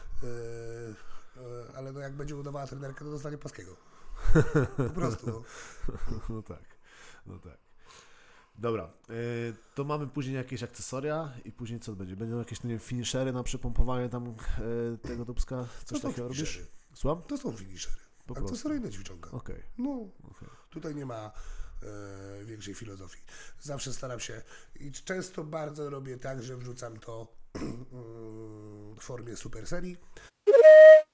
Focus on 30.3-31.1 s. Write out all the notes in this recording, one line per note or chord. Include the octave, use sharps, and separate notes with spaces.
G#4
C#5
A#4
D#5